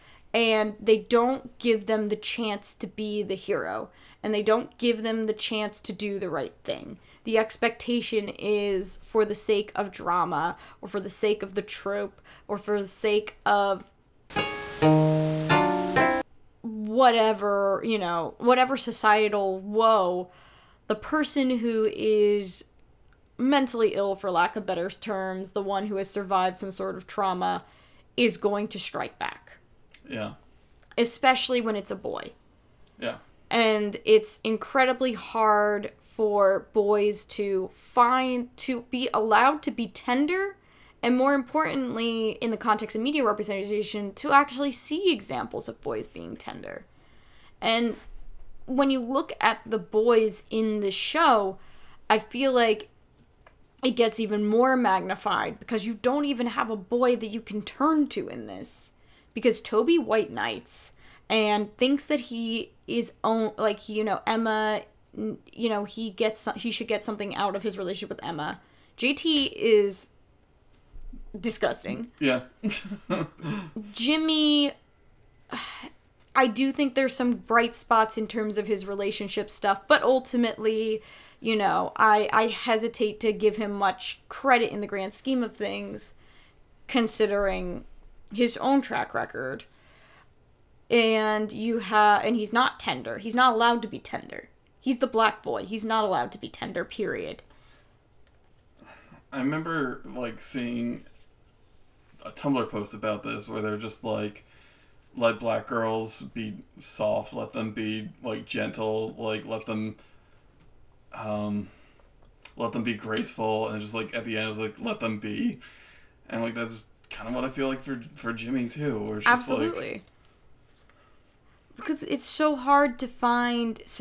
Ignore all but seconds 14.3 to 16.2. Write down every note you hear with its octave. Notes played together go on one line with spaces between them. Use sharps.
G#4 C#5
D#3
F#3 D4 F4 A5
C4 E4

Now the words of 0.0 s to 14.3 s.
And they don't give them the chance to be the hero. And they don't give them the chance to do the right thing. The expectation is for the sake of drama or for the sake of the trope or for the sake of